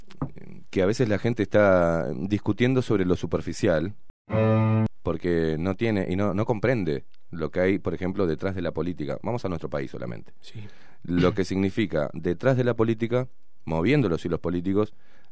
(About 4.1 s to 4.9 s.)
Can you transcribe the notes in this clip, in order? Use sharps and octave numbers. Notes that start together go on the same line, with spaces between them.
A2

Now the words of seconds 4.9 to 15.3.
porque no tiene y no, no comprende lo que hay, por ejemplo, detrás de la política. Vamos a nuestro país solamente. Sí. Lo que significa detrás de la política, moviendo los hilos políticos,